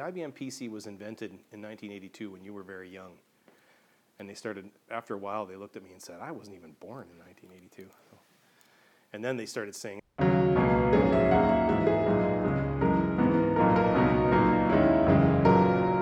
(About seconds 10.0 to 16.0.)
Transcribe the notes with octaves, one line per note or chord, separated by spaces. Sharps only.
D#2 C#3 F#3
C#2 B2 F#3 A#3
A#1 G#2 F#3 C#4 G#4
E5
D#2 D#3 F#3 A#3 F#5
E5
G#2 E3 G#3 E5
G#4
B1 A#2 G#3 D#4
C#2 C#3 G#3
F#2 E3 G#3 A#4
G#2 E3 B3
B1 A#2 A#3 D#4 A#4
A#4
C#2 B2 F#3 B3 D#4
B1 A#2 A#3 D#4
D#2 D#3 G#3 C#4 E4
F#1 E2 C#3 G#3
B1 A#2 F#3 A#4